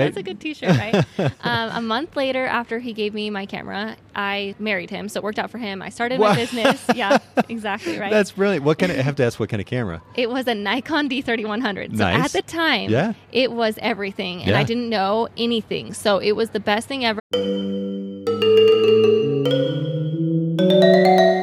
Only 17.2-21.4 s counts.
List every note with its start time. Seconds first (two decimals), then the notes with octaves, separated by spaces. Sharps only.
17.33 G2 B4
18.26 G#2 A#4
18.42 A4
18.57 A4
18.68 A4
18.72 A2 A#4
18.84 G#4
18.88 A4
19.04 G#4
19.20 C#3
19.45 B4
19.51 C5
19.65 D#3
20.13 E3
20.59 F#3 C#5
20.70 D5
20.82 E5
20.94 F5
21.05 F#5
21.18 E5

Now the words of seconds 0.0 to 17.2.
that's a good t shirt, right? um, a month later, after he gave me my camera, I married him. So it worked out for him. I started Wow. my business. Yeah, exactly, right? That's brilliant. What kind of, I have to ask what kind of camera? It was a Nikon D3100. So Nice. at the time, Yeah. it was everything. And Yeah. I didn't know anything. So it was the best thing ever.